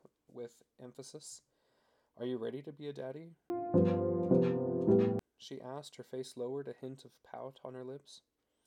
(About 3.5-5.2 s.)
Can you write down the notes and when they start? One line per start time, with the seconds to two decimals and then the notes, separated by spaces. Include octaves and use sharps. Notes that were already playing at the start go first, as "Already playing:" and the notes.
Already playing: F4
3.73 G2 F3 B3
4.30 C3 F3 B3
4.87 A2 G3 B3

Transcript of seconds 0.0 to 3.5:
with emphasis. Are you ready to be a daddy?